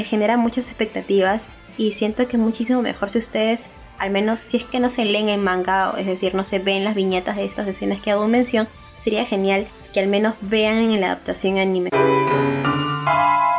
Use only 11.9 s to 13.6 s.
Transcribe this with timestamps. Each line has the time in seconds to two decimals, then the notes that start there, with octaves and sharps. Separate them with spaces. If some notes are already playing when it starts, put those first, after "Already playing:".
11.92 C#3 E4 G4 B4
12.27 G1 C#3
12.65 D3 D6 F6 F7
13.06 E5 F5 G#5 B5 C6 F6